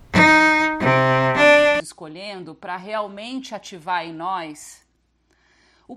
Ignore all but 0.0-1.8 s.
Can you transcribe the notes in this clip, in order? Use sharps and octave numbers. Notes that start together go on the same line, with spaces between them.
D#4
C3
D4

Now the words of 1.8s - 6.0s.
escolhendo para realmente ativar em nós o